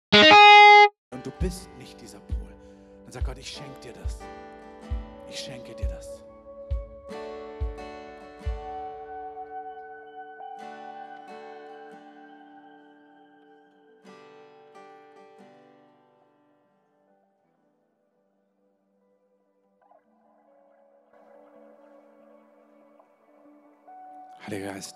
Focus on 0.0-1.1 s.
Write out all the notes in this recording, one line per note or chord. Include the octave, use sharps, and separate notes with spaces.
G#3
D#4
G#4